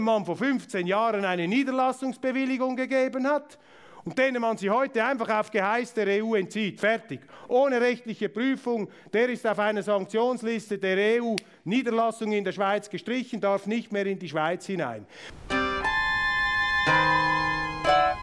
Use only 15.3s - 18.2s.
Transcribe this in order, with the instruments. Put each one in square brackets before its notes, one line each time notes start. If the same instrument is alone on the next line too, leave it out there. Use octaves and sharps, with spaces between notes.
[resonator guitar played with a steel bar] G3 C4 [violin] D5
[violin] G#5 C6 [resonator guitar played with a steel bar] A5 [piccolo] A6
[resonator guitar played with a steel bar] D#3 B4 C5
[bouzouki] E4 D5 F#5 [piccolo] E6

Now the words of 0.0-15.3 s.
man vor 15 Jahren eine Niederlassungsbewilligung gegeben hat und denen man sie heute einfach auf Geheiß der EU entzieht. Fertig. Ohne rechtliche Prüfung. Der ist auf einer Sanktionsliste der EU. Niederlassung in der Schweiz gestrichen, darf nicht mehr in die Schweiz hinein.